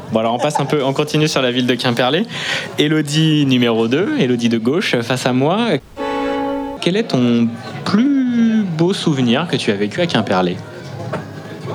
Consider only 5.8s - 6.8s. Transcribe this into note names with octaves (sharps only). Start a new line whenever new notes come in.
C#4 A4 B4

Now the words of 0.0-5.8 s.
Bon alors on passe un peu, on continue sur la ville de Quimperlé. Elodie numéro 2, Elodie de gauche, face à moi.